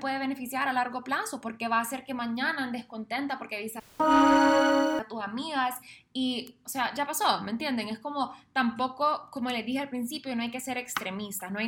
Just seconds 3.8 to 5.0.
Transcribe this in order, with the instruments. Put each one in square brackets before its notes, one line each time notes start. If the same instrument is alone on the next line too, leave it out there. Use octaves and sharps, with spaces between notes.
[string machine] C#4 F#6 [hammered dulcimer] D#4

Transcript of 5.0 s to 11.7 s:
a tus amigas y, o sea, ya pasó, ¿me entienden? Es como tampoco, como les dije al principio, no hay que ser extremistas, no hay